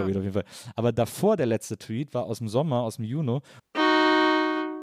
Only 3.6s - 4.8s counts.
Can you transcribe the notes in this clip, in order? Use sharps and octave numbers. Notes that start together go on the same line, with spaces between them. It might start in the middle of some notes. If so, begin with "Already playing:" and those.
D#4 F#4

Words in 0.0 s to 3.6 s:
Ja. weird auf jeden Fall. Aber davor der letzte Tweet war aus dem Sommer, aus dem Juni und